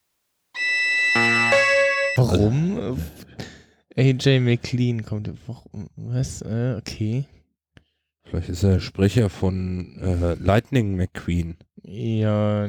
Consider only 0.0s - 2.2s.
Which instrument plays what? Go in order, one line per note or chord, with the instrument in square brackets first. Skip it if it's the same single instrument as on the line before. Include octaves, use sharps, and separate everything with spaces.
[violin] B6 E7
[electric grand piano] A#2
C#5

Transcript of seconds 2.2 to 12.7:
Warum? AJ McLean kommt. Warum? Was? Äh, okay. Vielleicht ist er Sprecher von äh, Lightning McQueen. Ja,